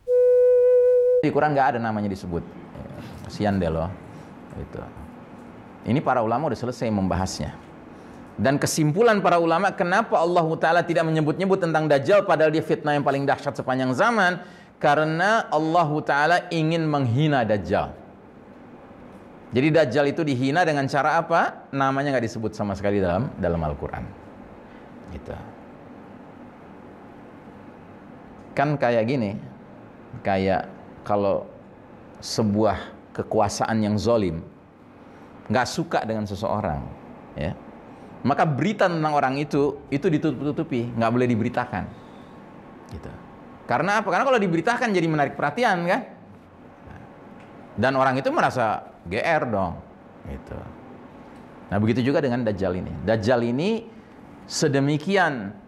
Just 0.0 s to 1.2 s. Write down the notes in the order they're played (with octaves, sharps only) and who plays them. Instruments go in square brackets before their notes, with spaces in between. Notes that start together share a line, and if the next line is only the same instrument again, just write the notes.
[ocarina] B4